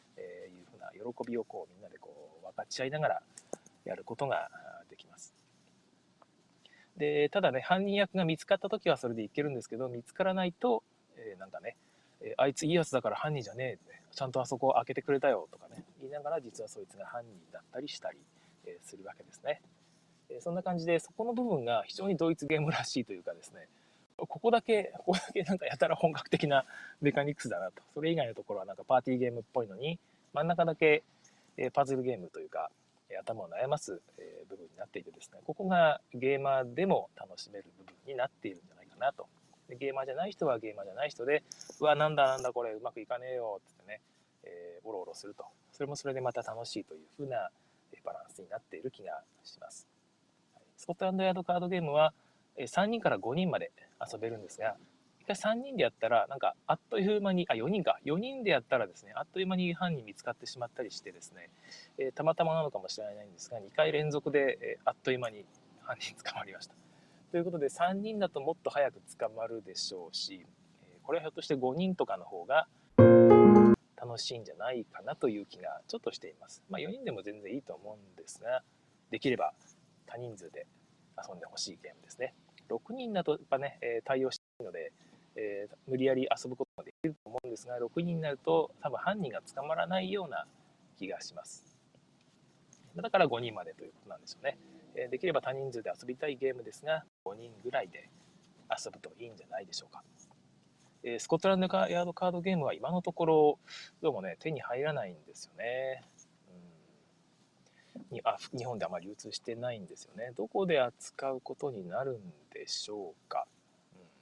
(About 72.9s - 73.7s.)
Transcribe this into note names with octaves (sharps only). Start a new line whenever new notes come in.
A#2 C5
G#4
G#3
G#4